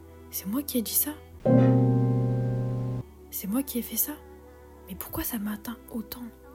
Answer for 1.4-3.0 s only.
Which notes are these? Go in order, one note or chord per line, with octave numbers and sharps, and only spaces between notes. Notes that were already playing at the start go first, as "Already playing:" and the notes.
B2 G3 A#3 C4 C5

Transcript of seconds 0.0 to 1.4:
c'est moi qui ai dit ça,